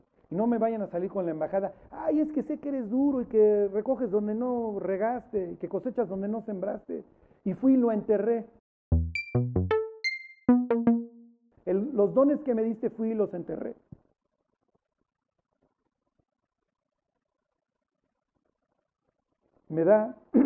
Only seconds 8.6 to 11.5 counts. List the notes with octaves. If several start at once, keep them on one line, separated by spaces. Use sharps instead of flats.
E2
D7
B2
F#2
A4
C7
B3
A#3
A#3